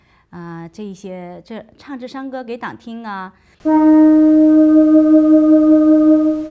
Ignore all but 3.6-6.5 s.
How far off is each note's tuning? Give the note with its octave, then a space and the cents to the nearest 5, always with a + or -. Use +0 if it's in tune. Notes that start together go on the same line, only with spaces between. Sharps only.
D#4 -10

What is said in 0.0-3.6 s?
啊，这一些这唱支山歌给党听啊，